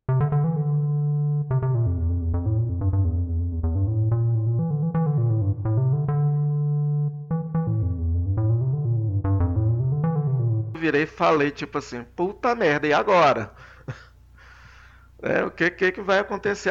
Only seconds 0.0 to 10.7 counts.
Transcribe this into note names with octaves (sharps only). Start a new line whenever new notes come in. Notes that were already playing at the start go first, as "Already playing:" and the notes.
C3
D3
D3
E3
D3
C3
C3
A#2
F2
E2
F2
E2
F2
A2
A#2
F2
G2
G2
E2
F2
E2
F2
E2
E2
G2
A2
A#2
A2
A#2
E3
D3
E3
E3
D3
A#2
A2
G2
A2
C3
D3
D3
E3
E3
A2
F2
E2
F2
G2
A2
A#2
C3
D3
A#2
A2
G2
G2
F2
A2
A#2
C3
D3
E3
D3
C3
A#2
A2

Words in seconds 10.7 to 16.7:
virei e falei, tipo assim, puta merda, e agora? É, o que, que, que vai acontecer